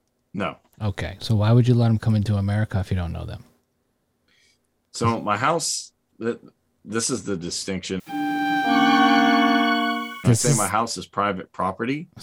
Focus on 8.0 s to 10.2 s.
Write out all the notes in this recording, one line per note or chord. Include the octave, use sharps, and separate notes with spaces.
D4 G5
A#3 C#4 D4 C#6 F#6